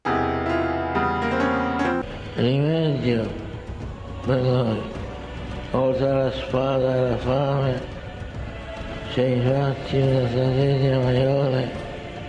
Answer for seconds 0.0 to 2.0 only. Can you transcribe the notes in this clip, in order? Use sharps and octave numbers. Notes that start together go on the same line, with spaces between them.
E1 E2 C3 E3 G#4
E4
F4
E2 C#3 G3
A#3
C4
C#4
C#4
F3 C4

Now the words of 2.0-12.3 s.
rimedio per noi. Oltre alla spada e alla fame c'è infatti una tragedia maggiore,